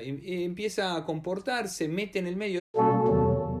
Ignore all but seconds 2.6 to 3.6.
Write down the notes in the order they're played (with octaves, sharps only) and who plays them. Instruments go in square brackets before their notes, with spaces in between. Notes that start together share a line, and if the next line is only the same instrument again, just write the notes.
[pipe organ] B2 G3 A#3 C#4 F#4 [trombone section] A4
[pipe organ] E2 C3 D#3 F#3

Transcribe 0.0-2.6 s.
Em, empieza a comportarse, mete en el medio.